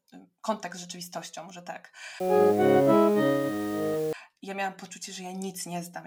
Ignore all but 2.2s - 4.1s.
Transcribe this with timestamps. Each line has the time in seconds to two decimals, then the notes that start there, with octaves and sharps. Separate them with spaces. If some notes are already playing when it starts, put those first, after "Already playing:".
Already playing: F#3
2.30 G#2 G#4 G#5
2.58 C#3 F#4 F#5
2.87 G#3 E4 E5
3.16 C#3 D#4 D#5
3.44 G#2
3.73 D#3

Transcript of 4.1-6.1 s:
Ja miałam poczucie, że ja nic nie zdam.